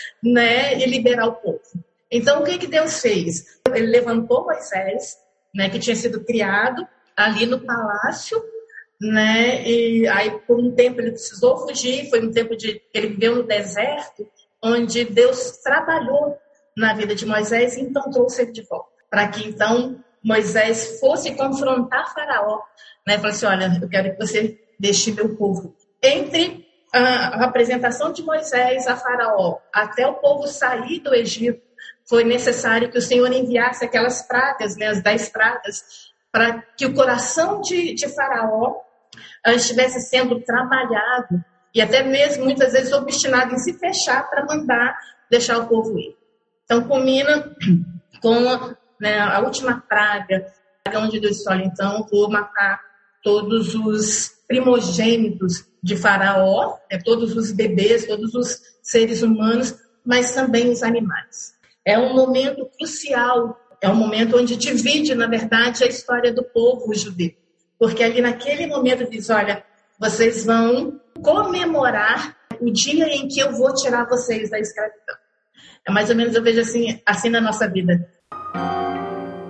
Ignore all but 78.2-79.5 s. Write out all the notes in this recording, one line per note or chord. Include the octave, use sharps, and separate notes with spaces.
D#6
F#2 F3 C4 F#4 A#4 F5 G6
A#2 G4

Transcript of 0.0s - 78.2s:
né, e liberar o povo? Então, o que, que Deus fez? Ele levantou Moisés, né, que tinha sido criado ali no palácio, né, e aí por um tempo ele precisou fugir, foi um tempo de ele viveu no deserto, onde Deus trabalhou na vida de Moisés e então trouxe ele de volta, para que então Moisés fosse confrontar Faraó, né? Falou assim: olha, eu quero que você deixe meu povo. Entre a apresentação de Moisés a Faraó até o povo sair do Egito, foi necessário que o Senhor enviasse aquelas pragas, né, as dez pragas, para que o coração de, de Faraó estivesse sendo trabalhado e até mesmo muitas vezes obstinado em se fechar para mandar deixar o povo ir. Então, culmina com né, a última praga, onde Deus olha, então vou matar todos os primogênitos de Faraó, né, todos os bebês, todos os seres humanos, mas também os animais. É um momento crucial, é um momento onde divide, na verdade, a história do povo judeu. Porque ali naquele momento diz, olha, vocês vão comemorar o dia em que eu vou tirar vocês da escravidão. É mais ou menos, eu vejo assim, assim na nossa vida.